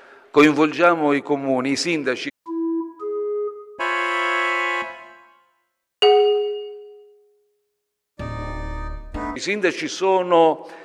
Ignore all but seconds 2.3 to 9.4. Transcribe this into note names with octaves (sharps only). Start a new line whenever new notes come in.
E4
G#4
F4 C5 C#5 E5 G#5 B5
G#4 F#5
D1 D#4 D5
A3 B3 D4 D#4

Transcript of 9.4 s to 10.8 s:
I sindaci sono